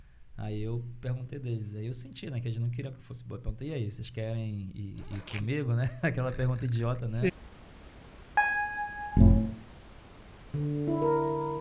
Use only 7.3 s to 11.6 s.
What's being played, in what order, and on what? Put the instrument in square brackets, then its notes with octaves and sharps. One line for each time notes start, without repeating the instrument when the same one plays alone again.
[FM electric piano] G#5
[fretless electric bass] F1 A2
[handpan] D3
E4
A#4